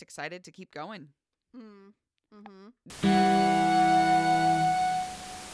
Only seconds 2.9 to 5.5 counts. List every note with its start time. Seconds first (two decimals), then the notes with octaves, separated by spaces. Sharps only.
3.04 E3 G3 F#5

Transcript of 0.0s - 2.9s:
excited to keep going. Hmm. Mm-hmm.